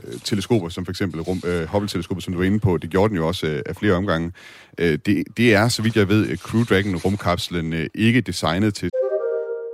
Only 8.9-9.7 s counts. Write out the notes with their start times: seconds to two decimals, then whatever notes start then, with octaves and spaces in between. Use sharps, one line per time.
8.93 C5
9.02 G4
9.10 D#5
9.19 A#4